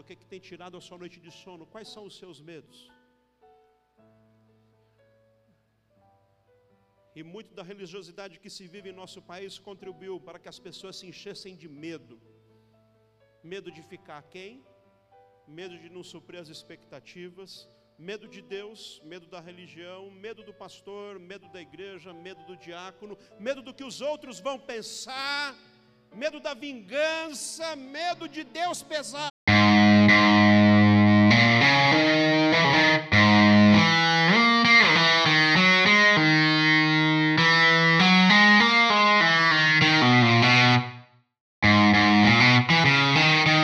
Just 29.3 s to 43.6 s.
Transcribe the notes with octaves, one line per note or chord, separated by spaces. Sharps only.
G#2
G#2
A#2
C#3
D#3
E3
C#3
D#3
G#2
E3
A#3
A#3
D#3
E3
D#3
F#3
G#3
D#3
E3
F#3
G#3
A#3
G#3
E3
D#3
D#3
B2
A#2
B2
G#2
G#2
A#2
B2
E3
C#3
D#3
D#3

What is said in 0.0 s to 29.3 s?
O que, que tem tirado a sua noite de sono? Quais são os seus medos? E muito da religiosidade que se vive em nosso país contribuiu para que as pessoas se enchessem de medo. Medo de ficar quem? Medo de não suprir as expectativas, medo de Deus, medo da religião, medo do pastor, medo da igreja, medo do diácono, medo do que os outros vão pensar medo da vingança, medo de Deus pesar